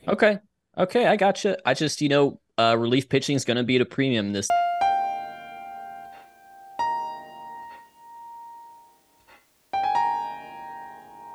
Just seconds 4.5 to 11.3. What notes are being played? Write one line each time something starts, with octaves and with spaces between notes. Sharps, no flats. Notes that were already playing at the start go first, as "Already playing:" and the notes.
Already playing: F5
G5
A#5
G5
G#5
A#5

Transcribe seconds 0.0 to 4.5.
Okay. Okay, I got you. I just, you know, uh, relief pitching is going to be at a premium this